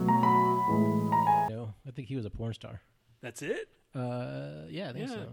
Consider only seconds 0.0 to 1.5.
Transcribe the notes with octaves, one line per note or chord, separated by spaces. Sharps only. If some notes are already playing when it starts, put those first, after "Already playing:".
Already playing: B2 F#3 A3
A#5
B5
A2 E3 G#3
A#5
G#5